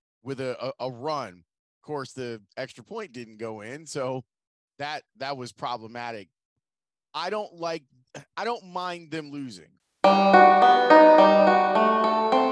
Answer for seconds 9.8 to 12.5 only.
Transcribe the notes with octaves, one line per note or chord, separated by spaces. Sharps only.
G3
F#4
B3
D#4
G3
F#4
A3
A4
C4